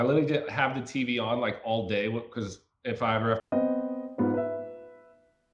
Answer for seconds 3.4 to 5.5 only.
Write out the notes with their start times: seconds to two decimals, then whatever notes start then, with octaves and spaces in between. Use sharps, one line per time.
3.52 B3 C4 D#5
4.18 G#2 B3 F4 B4
4.34 B4 E5